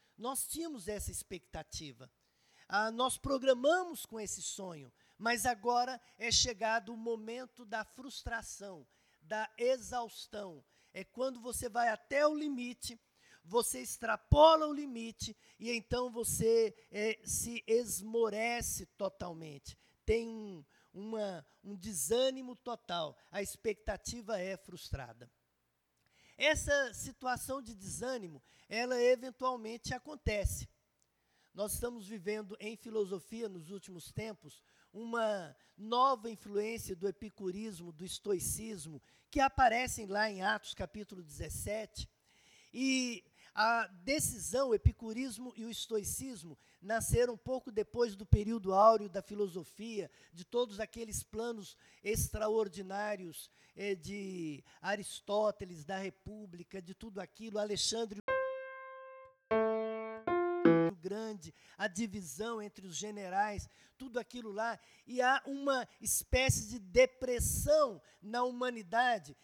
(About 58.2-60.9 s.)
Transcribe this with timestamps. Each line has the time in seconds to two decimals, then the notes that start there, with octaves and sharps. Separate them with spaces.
58.28 C5
59.51 A3
60.27 F4
60.65 E3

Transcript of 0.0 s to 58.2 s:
Nós tínhamos essa expectativa. Ah, nós programamos com esse sonho, mas agora é chegado o momento da frustração, da exaustão, é quando você vai até o limite, você extrapola o limite e então você é, se esmorece totalmente. Tem um, uma, um desânimo total. A expectativa é frustrada. Essa situação de desânimo, ela eventualmente acontece. Nós estamos vivendo em filosofia nos últimos tempos uma nova influência do epicurismo, do estoicismo, que aparecem lá em Atos capítulo 17. E a decisão, o epicurismo e o estoicismo nasceram pouco depois do período áureo da filosofia, de todos aqueles planos extraordinários eh, de Aristóteles, da República, de tudo aquilo, Alexandre